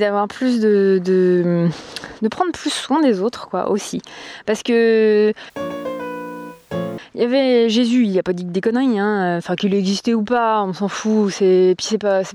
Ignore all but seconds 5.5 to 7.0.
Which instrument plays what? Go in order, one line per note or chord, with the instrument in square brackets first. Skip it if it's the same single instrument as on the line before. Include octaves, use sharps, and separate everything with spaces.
[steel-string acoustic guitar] F3 A#3 D4 [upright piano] C#5
[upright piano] C#5
C5
B4
[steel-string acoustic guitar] A#2 F3 A3 C#4 [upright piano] C#5